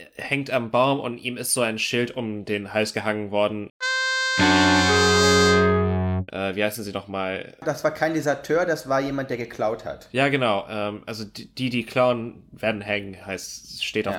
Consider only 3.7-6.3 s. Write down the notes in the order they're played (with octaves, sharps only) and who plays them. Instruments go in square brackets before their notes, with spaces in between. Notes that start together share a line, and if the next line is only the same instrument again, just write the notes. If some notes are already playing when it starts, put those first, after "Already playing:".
[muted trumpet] C5
[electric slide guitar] F#2 C#4 F#4 [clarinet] D4
[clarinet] G#4